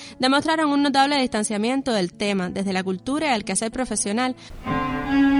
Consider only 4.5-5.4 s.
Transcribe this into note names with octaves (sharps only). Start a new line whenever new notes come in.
D3 C4
C#4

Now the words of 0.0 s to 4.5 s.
demostraron un notable distanciamiento del tema desde la cultura y el quehacer profesional